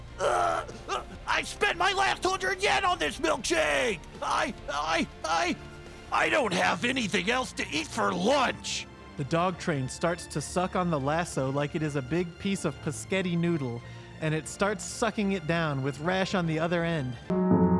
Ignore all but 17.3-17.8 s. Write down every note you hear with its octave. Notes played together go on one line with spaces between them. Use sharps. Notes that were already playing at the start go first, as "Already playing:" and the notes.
Already playing: F#3 G#3
F2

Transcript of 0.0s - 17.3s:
Uh, uh, I spent my last hundred yen on this milkshake. I, I, I, I don't have anything else to eat for lunch. The dog train starts to suck on the lasso like it is a big piece of paschetti noodle, and it starts sucking it down with Rash on the other end.